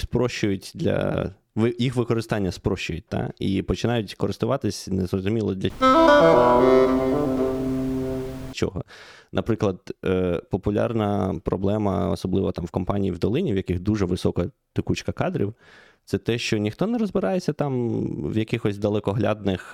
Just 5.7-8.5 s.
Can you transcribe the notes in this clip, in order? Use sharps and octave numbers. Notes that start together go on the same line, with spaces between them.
C4
E4
D4
E3
B2
C3
C3
C3
D3
C3
C3